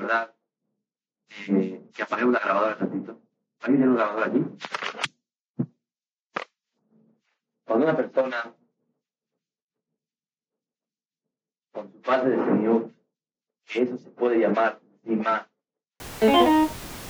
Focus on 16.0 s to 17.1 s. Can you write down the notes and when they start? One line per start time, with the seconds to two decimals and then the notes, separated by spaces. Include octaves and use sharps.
16.22 A3
16.28 C#4
16.34 F4
16.40 B3
16.46 D#4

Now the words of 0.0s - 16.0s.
verdad, eh, que apaguemos la grabadora un ratito. ¿Alguien tiene un grabador aquí? Cuando una persona, con su padre de Señor, eso se puede llamar más